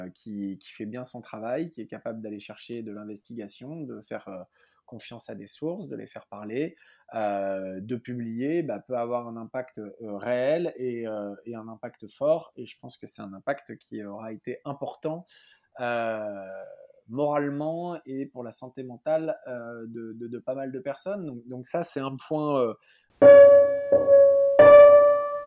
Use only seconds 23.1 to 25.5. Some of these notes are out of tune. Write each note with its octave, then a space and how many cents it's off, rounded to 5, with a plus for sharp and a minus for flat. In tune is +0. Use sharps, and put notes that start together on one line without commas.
C#5 +35
C#5 +5
D5 -20